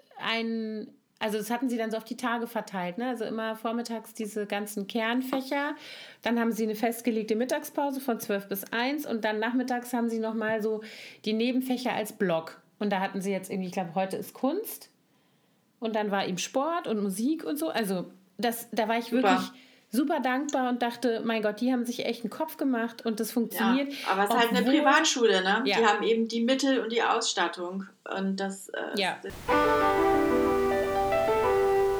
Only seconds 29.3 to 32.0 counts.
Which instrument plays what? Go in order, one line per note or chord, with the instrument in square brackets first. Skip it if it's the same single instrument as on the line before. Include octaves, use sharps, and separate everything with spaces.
[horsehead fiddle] D4 [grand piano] B4
[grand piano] A4
G4
[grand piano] E4 [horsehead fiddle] G4
[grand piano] D4
B3
B3
D5
D5
G5
E5
A4
[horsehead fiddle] G4 [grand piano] B4